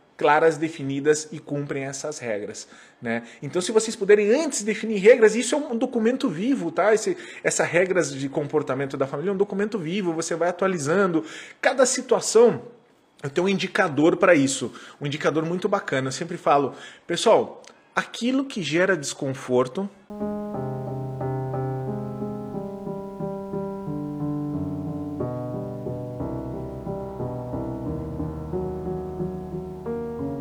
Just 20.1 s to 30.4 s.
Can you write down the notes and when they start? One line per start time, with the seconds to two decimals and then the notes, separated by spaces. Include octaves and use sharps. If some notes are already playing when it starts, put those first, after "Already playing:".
Already playing: G#3
20.20 G#3
20.54 C3
20.87 C3
21.21 C3
21.54 C3
21.87 G#3
22.20 G#3
22.54 G3
22.86 G3
23.20 G3
23.53 G3
23.87 D3
24.20 D3
24.53 F#2
24.86 D3
25.20 B2
25.54 G3
25.86 B2
26.20 C2
26.53 G3
26.86 G3
27.20 B2
27.53 C2
27.86 D#2
28.19 D#2
28.53 F#3
28.85 F#3
29.19 F#3
29.52 F#3
29.86 A#3
30.19 C#3